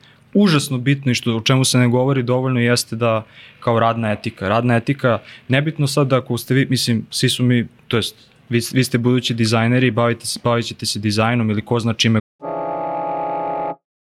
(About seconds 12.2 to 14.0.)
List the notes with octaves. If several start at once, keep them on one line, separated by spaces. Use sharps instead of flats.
C#3 E3 F3 C#4 D4 G#4